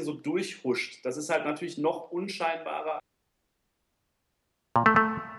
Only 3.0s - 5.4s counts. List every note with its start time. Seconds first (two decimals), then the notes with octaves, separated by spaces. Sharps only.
4.76 A#2
4.86 A3
4.96 A3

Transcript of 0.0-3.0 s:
so durchhuscht. Das ist halt natürlich noch unscheinbarer